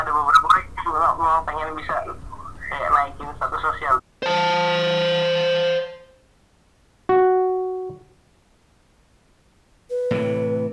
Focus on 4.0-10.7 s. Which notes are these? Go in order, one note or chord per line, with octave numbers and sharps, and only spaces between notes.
C5 A5
F#4
B4
A2 C3 E3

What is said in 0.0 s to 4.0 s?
ada beberapa orang yang mau pengen bisa kayak naikin status sosial